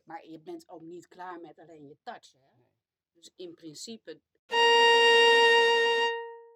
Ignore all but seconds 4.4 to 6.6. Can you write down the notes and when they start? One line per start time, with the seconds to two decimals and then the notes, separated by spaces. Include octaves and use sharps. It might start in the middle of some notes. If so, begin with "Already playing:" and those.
4.53 A#4 A#5